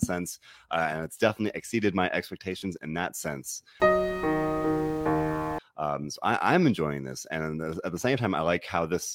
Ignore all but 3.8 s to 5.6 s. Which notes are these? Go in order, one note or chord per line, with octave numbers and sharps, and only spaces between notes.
F#3 D#5
D#3
D#3
D#2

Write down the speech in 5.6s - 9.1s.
um, so I, am enjoying this, and at the same time, I like how this,